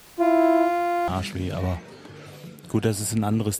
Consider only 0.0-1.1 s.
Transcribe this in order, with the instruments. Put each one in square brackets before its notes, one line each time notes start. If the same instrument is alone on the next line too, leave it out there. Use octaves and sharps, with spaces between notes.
[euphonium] E4 [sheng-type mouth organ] F4